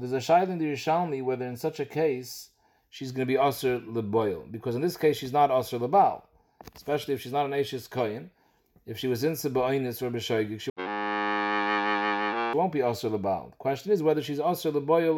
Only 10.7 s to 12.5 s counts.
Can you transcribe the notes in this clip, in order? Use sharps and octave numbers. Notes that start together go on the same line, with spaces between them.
F#2
G#2
A#2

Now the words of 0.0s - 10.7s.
there's a shayla in the Yerushalmi whether in such a case she's going to be aser leboil, because in this case she's not aser lebal, especially if she's not an Ashes kohen. If she was in ba'oinis or b'shoigik, she